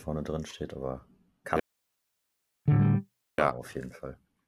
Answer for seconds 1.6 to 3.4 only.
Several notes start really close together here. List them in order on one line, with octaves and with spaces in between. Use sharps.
D3 A2 F#3 G3